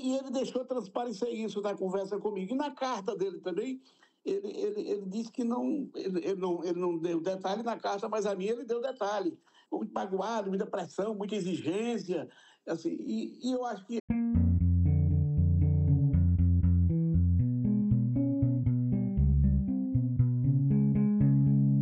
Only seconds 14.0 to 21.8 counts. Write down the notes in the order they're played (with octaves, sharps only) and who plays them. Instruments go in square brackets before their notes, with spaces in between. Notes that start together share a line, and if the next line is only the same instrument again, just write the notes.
[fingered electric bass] A#3
F2
F2
D3
D3
F2
D3
C#3
F2
F2
F2
E3
F2
B2
G#3
B2
C#4
B2
B2
G3
C#2
G3
C4
B2
B2
C#3
G#3
G#3
C#3
G#3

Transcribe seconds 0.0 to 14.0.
e ele deixou transparecer isso na conversa comigo. E na carta dele também, ele, ele, ele disse que não ele, ele, não, ele não deu detalhe na carta, mas a mim ele deu detalhe. Muito magoado, muita pressão, muita exigência. Assim, e, e eu acho que